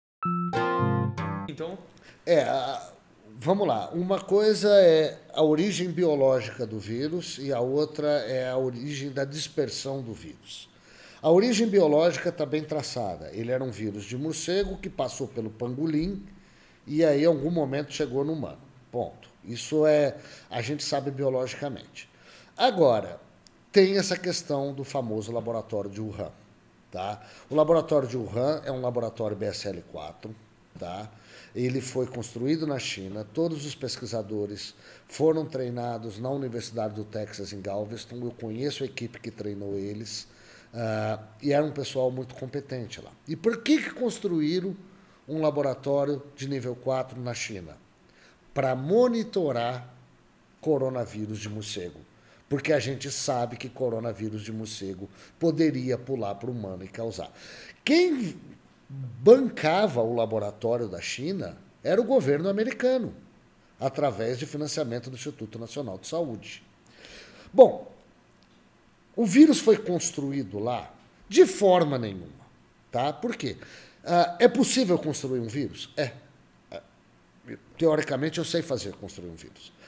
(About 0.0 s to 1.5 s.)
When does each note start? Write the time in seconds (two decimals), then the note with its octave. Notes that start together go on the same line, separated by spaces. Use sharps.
0.23 F3 E6
0.53 F3 A#3 C4 G5
0.79 G#2 C3 G#3
1.18 G2 E3